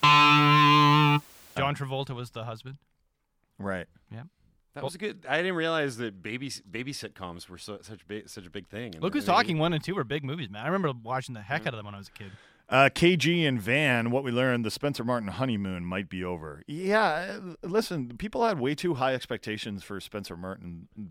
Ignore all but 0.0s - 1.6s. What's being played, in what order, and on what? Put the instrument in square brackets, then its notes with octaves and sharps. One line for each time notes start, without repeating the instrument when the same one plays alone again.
[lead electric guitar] D3